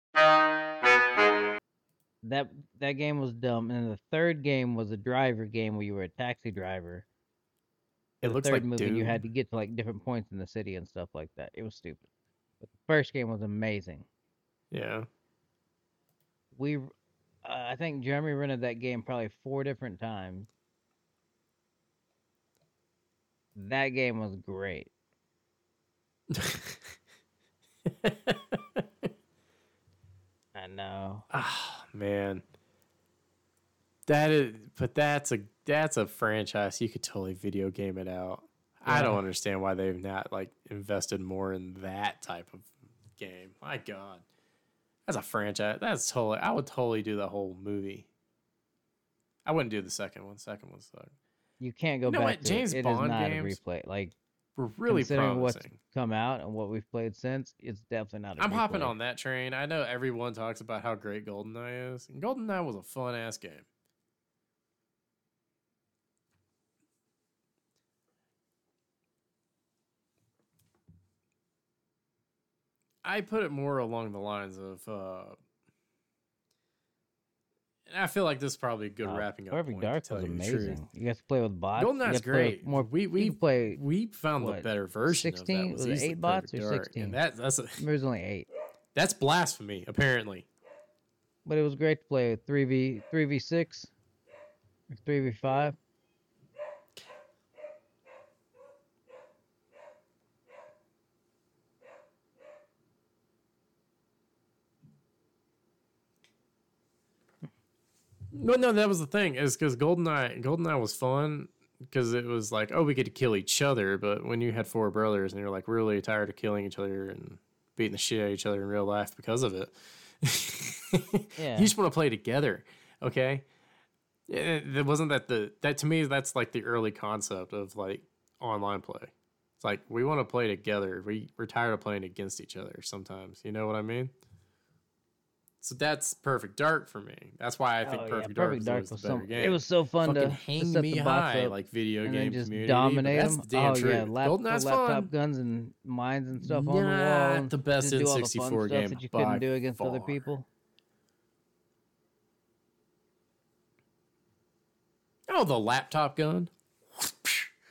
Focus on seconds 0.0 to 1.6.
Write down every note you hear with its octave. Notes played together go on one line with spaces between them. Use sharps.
D#3 D#4
B2 B3
G#2 G#3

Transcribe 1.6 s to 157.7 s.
That that game was dumb, and then the third game was a driver game where you were a taxi driver. It the looks third like movie Doom. you had to get to like different points in the city and stuff like that. It was stupid. But the first game was amazing. Yeah. we uh, I think Jeremy rented that game probably four different times. That game was great. I know. Oh man. That is but that's a that's a franchise you could totally video game it out. I don't understand why they've not like invested more in that type of game. My god. That's a franchise. That's totally I would totally do the whole movie. I wouldn't do the second one. Second one sucked. You can't go You know back what? to James it. It Bond not games- replay. Like we're really considering what's promising. come out and what we've played since, it's definitely not. i I'm hopping on that train. I know everyone talks about how great GoldenEye is. And GoldenEye was a fun ass game. I put it more along the lines of. Uh, and I feel like this is probably a good wrapping up. Perfect point, Dark was you amazing. You guys play with bots. you GoldenEye's got to play with great. More we we play. we found the better version 16? of that. Was it eight bots or 16? And that that's a, There was only eight, that's blasphemy. Apparently, but it was great to play three v three v six, three v five. No, no, that was the thing. Is because GoldenEye GoldenEye was fun because it was like, oh, we get to kill each other. But when you had four brothers and you're like really tired of killing each other and beating the shit out of each other in real life because of it, Yeah. you just want to play together. Okay, eh, it, it wasn't that the that to me that's like the early concept of like online play. It's like we want to play together. We we're tired of playing against each other sometimes. You know what I mean? So that's Perfect Dark for me. That's why I think Oh, yeah, Perfect Dark, Perfect was, Dark was so- game. it was so fun to- Fucking to hang set me high like video game just community. dominate them. the damn oh truth. yeah, lap, the laptop fun. guns and mines and stuff on the wall. and the best just do all the N64 fun stuff game that you couldn't do against other people. Oh, the laptop gun.